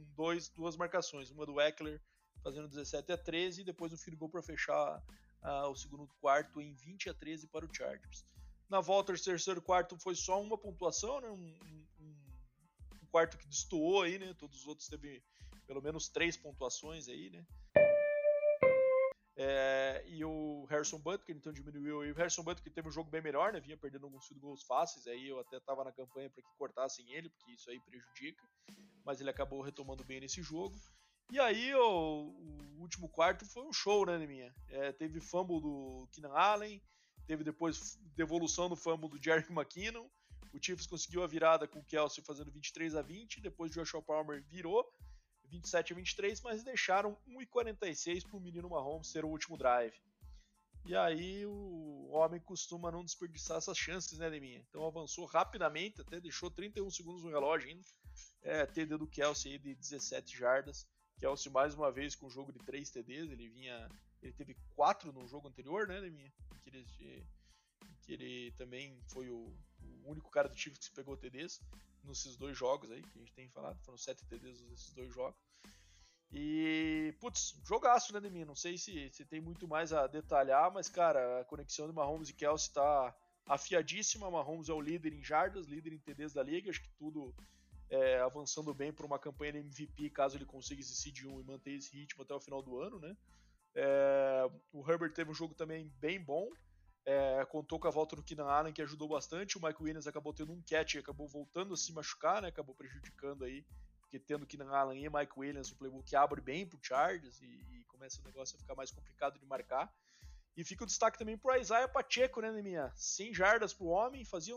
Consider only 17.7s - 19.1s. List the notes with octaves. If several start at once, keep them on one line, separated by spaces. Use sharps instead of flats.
D5
C5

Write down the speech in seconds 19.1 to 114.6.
É, e o Harrison Butker então diminuiu aí. O Harrison Butker teve um jogo bem melhor, né? Vinha perdendo alguns goals fáceis, aí eu até estava na campanha para que cortassem ele, porque isso aí prejudica. Mas ele acabou retomando bem nesse jogo. E aí, o, o, último quarto foi um show, né, minha? É, teve fumble do Keenan Allen, teve depois devolução do fumble do Jerry McKinnon. O Chiefs conseguiu a virada com o Kelsey fazendo 23 a 20, depois o Joshua Palmer virou 27 a 23, mas deixaram 1,46 para o menino Mahomes ser o último drive. E aí o homem costuma não desperdiçar essas chances, né, Deminha? Então avançou rapidamente, até deixou 31 segundos no relógio ainda. É, TD do Kelsey aí de 17 jardas. Kelsey mais uma vez com um jogo de 3 TDs, ele vinha. Ele teve 4 no jogo anterior, né, Leminha? Que ele, que ele também foi o, o único cara do Chiefs que pegou TDs nesses dois jogos aí, que a gente tem falado, foram 7 TDs nesses dois jogos. E, putz, jogaço, né, Deminha? Não sei se, se tem muito mais a detalhar, mas, cara, a conexão de Mahomes e Kelsey tá afiadíssima. Mahomes é o líder em jardas, líder em TDs da liga, acho que tudo é, avançando bem para uma campanha de MVP, caso ele consiga esse seed 1 e manter esse ritmo até o final do ano, né? É, o Herbert teve um jogo também bem bom, é, contou com a volta do Keenan Allen, que ajudou bastante, o Mike Williams acabou tendo um catch e acabou voltando a se machucar, né? Acabou prejudicando aí, porque tendo Keenan Allen e Mike Williams, o playbook abre bem pro Chargers e, e começa o negócio a ficar mais complicado de marcar. E fica o destaque também pro Isaiah Pacheco, né, minha 100 jardas pro homem, fazia